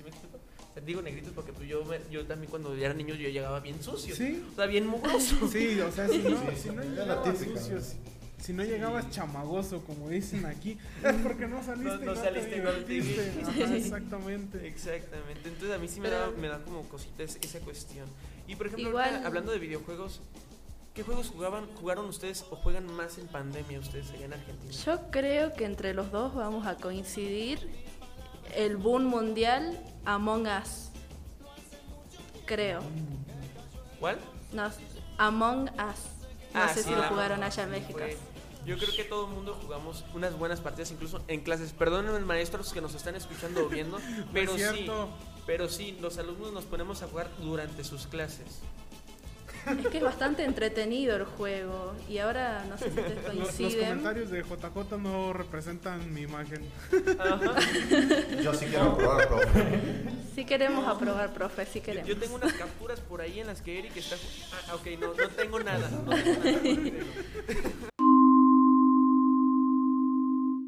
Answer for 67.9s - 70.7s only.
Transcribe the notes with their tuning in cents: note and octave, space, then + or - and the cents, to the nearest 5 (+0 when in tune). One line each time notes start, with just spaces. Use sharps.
C4 +0 D#4 +0 C6 +0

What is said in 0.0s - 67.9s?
me explico? O sea, digo negritos porque pues, yo, me- yo también cuando era niño yo llegaba bien sucio. Sí. O sea, bien mugroso. Sí, o sea, si no, Sí, si no es la llegabas típica. sucio, si, si no llegabas chamagoso, como dicen aquí, es porque no saliste No- no no, saliste no te exactamente. Exactamente. Entonces a mí sí me da, me da como cosita es- esa cuestión. Y por ejemplo, Igual- ahorita, hablando de videojuegos, ¿qué juegos jugaban, jugaron ustedes o juegan más en pandemia ustedes allá en Argentina? Yo creo que entre los dos vamos a coincidir el boom mundial Among Us. Creo. ¿Cuál? No, Among Us. No Ah, sé sí, si lo jugaron allá en México. fue- Yo creo que todo el mundo jugamos unas buenas partidas, incluso en clases. Perdónenme, maestros que nos están escuchando o viendo, pero sí, pero sí, los alumnos nos ponemos a jugar durante sus clases. Es que es bastante entretenido el juego. Y ahora no sé si ustedes Los, los coinciden. comentarios de JJ no representan mi imagen. Ajá. Yo sí quiero probar, profe. Sí queremos aprobar, profe, sí Yo, queremos. yo tengo unas capturas por ahí en las que Eric está. ju- Ah, ok, no, no tengo nada. no tengo nada.